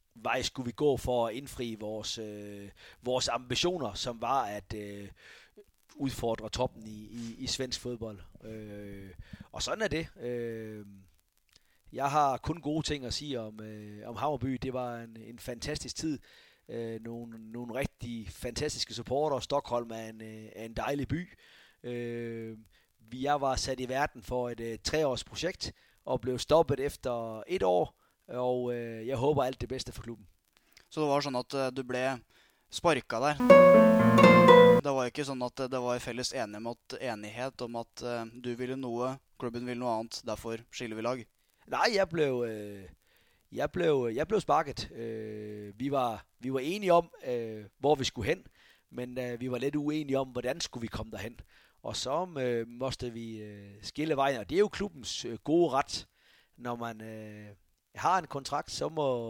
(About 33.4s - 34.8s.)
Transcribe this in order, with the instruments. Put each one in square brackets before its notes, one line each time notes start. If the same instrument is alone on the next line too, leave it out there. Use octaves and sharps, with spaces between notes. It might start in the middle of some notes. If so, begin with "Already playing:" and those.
Already playing: [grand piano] B3
[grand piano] F3 [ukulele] C#5
[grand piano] A3
A#2
[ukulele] C#5
[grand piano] F3 [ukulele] C5
[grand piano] A#2 [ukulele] B4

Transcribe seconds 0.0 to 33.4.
vej skulle vi gå for at indfri vores, øh, vores ambitioner, som var at øh, udfordre toppen i, i, i svensk fodbold. Øh, og sådan er det. Øh, jeg har kun gode ting at sige om, øh, om Hammerby. Det var en, en fantastisk tid. Øh, nogle, nogle rigtig fantastiske supporter. Stockholm er en, øh, er en dejlig by. Øh, jeg var sat i verden for et øh, treårs projekt og blev stoppet efter et år. Og øh, jeg håber alt det bedste for klubben. Så det var sånn at uh, du ble sparka der.